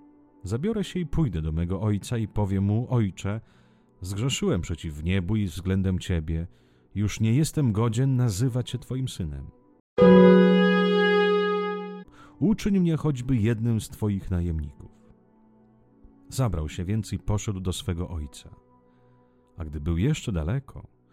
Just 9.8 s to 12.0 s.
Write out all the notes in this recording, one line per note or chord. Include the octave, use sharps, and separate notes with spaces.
F#3 G#4 B4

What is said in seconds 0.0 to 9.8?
Zabiorę się i pójdę do mego ojca i powiem mu: Ojcze, zgrzeszyłem przeciw niebu i względem ciebie, już nie jestem godzien nazywać się twoim synem.